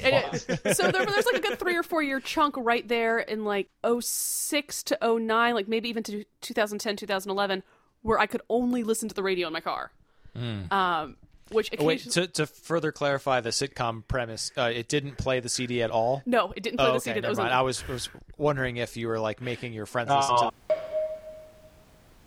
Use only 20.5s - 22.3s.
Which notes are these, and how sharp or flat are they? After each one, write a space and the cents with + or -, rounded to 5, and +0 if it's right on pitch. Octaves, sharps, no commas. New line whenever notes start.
D#5 +10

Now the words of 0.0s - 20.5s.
and it- so there, there's like a good three or four year chunk right there in like 06 to 09, like maybe even to 2010, 2011, where I could only listen to the radio in my car. Um, which Oh, wait, to, to further clarify the sitcom premise, uh, it didn't play the CD at all. no, it didn't play Oh, the okay, CD. That never was mind. on- I was, was wondering if you were like making your friends listen to the